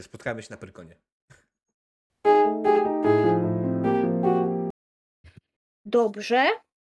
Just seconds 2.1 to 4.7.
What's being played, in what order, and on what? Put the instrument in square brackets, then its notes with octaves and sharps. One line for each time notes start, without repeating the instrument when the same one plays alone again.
[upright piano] D#4 [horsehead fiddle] G#4
[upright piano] A3
[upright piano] G4 [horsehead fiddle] G#4
[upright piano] D#4
[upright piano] A2 [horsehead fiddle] G#4
[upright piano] F3
A2
C4
[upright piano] A#3 [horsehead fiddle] G4
[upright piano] F3
[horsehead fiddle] F#4 [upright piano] G4
[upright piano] G4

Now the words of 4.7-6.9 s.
Dobrze,